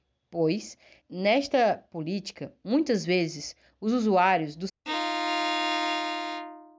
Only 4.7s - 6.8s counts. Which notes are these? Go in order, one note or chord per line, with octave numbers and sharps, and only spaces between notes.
D#4 F4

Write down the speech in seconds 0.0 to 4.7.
pois, nesta política, muitas vezes os usuários dos